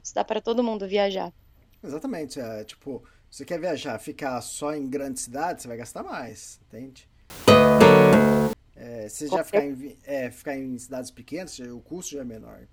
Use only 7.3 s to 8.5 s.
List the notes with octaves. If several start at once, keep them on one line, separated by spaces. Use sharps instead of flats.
D2 B4 D#5
D3 F#3 A#3
D2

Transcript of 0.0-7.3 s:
dá para todo mundo viajar. Exatamente, é, tipo, se você quer viajar, ficar só em grandes cidades, você vai gastar mais, entende?